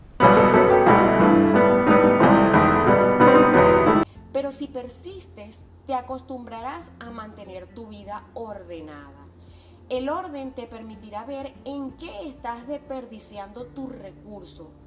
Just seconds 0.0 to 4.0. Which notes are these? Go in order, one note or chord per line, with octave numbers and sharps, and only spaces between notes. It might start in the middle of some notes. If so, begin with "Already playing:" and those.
C2 B2 F#3 B3 B4
A4
F#2 F#3 B3 A4
G4
C2 B2 A3 E4
G2 E3 A3
A2 G3 B3
A2 G3 B3 D#4
C2 C3 E3 A3 C4
E2 D#3 A3
B2 G3 B3
B2 G3 B3 D#4
C4
D#4
E2 C3 F#3 B3
D#3 A3 E4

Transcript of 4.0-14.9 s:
pero si persistes te acostumbrarás a mantener tu vida ordenada. El orden te permitirá ver en qué estás desperdiciando tus recursos